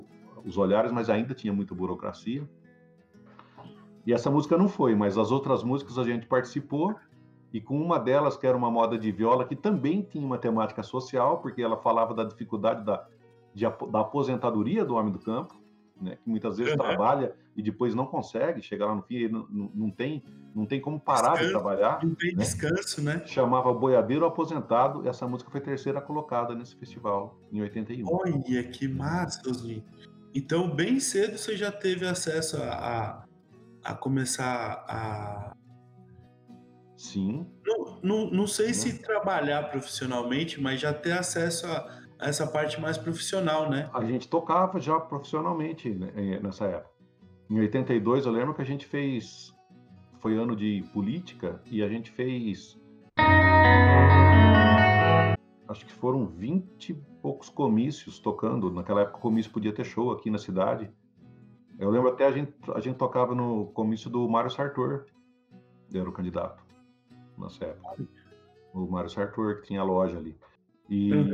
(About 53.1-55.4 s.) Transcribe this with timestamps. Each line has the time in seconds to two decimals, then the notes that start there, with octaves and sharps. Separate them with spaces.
53.19 F#2 D#4
53.41 D#4
53.63 F#2 B3
53.87 C#3
54.10 D#4
54.32 A3
54.55 G#2 F#4
54.78 F#4
55.01 E3